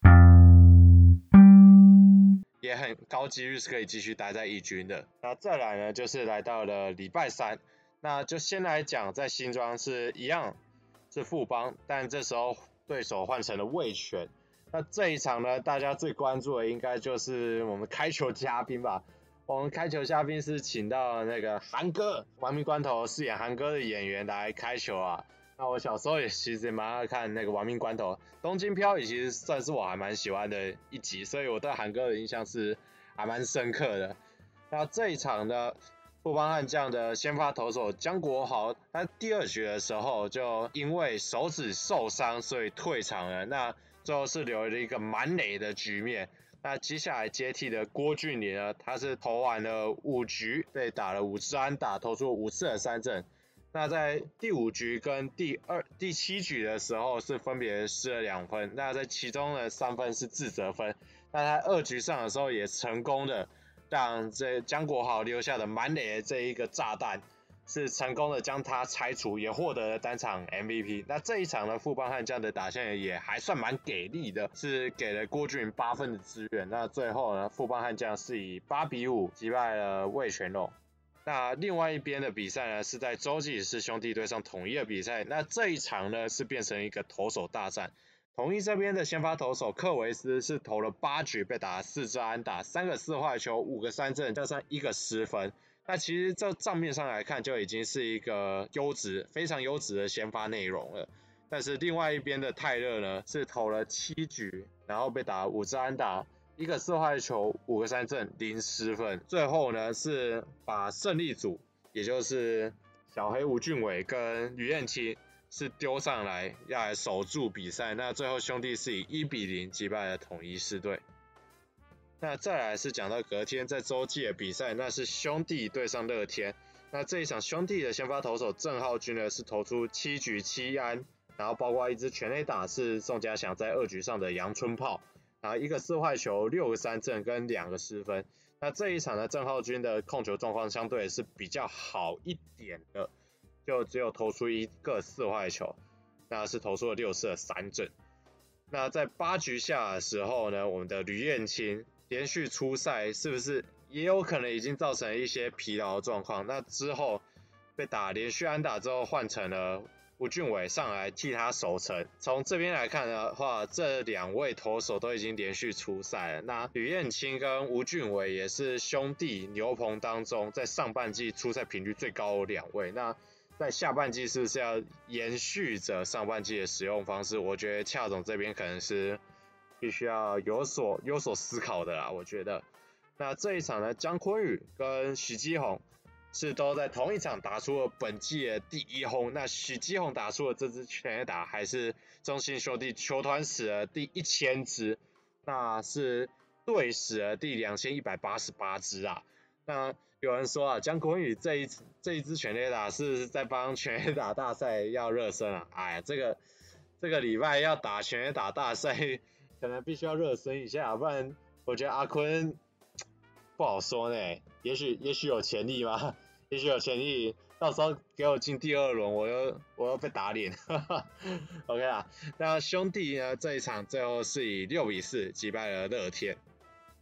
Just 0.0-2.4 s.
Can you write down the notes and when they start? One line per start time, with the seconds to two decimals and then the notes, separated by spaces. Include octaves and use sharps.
0.05 F2
1.34 G3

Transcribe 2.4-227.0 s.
也很高几率是可以继续待在一军的。那再来呢，就是来到了礼拜三，那就先来讲在新庄是一样是富邦，但这时候对手换成了魏全。那这一场呢，大家最关注的应该就是我们开球嘉宾吧。我们开球嘉宾是请到那个韩哥，亡命关头饰演韩哥的演员来开球啊。那我小时候也其实也蛮爱看那个亡命关头，东京漂移其实算是我还蛮喜欢的一集，所以我对韩哥的印象是还蛮深刻的。那这一场呢，富邦悍将的先发投手江国豪，他第二局的时候就因为手指受伤，所以退场了。那最后是留了一个满垒的局面。那接下来接替的郭俊麟呢，他是投完了五局，被打了五支安打，投出五次的三振。那在第五局跟第二、第七局的时候是分别失了两分。那在其中的三分是自责分。那在二局上的时候也成功的。让这江国豪留下的满垒的这一个炸弹，是成功的将它拆除，也获得了单场 MVP。那这一场呢，富邦悍将的打线也还算蛮给力的，是给了郭俊八分的支援。那最后呢，富邦悍将是以八比五击败了味全龙。那另外一边的比赛呢，是在洲际是兄弟对上统一的比赛。那这一场呢，是变成一个投手大战。统一这边的先发投手克维斯是投了八局，被打了四支安打，三个四坏球，五个三振，加上一个失分。那其实这账面上来看，就已经是一个优质、非常优质的先发内容了。但是另外一边的泰勒呢，是投了七局，然后被打五支安打，一个四坏球，五个三振，零失分。最后呢，是把胜利组，也就是小黑吴俊伟跟吕彦青。是丢上来要来守住比赛，那最后兄弟是以一比零击败了统一狮队。那再来是讲到隔天在洲际的比赛，那是兄弟对上乐天。那这一场兄弟的先发投手郑浩均呢是投出七局七安，然后包括一支全垒打是宋家祥在二局上的阳春炮，然后一个四坏球，六个三振跟两个失分。那这一场呢郑浩均的控球状况相对是比较好一点的。就只有投出一个四坏球，那是投出了六次的三振。那在八局下的时候呢，我们的吕彦青连续出赛，是不是也有可能已经造成一些疲劳状况？那之后被打连续安打之后，换成了吴俊伟上来替他守城。从这边来看的话，这两位投手都已经连续出赛了。那吕彦青跟吴俊伟也是兄弟牛棚当中在上半季出赛频率最高的两位。那在下半季是不是要延续着上半季的使用方式？我觉得恰总这边可能是必须要有所有所思考的啦。我觉得，那这一场呢，江坤宇跟许基宏是都在同一场打出了本季的第一轰。那许基宏打出了这支全垒打，还是中信兄弟球团史的第一千支，那是队史的第两千一百八十八支啊。那有人说啊，江坤宇这一这一支全垒打是在帮全垒打大赛要热身啊。哎呀，这个这个礼拜要打全垒打大赛，可能必须要热身一下，不然我觉得阿坤不好说呢。也许也许有潜力吧，也许有潜力。到时候给我进第二轮，我又我又被打脸。OK 啊，那兄弟呢？这一场最后是以六比四击败了乐天。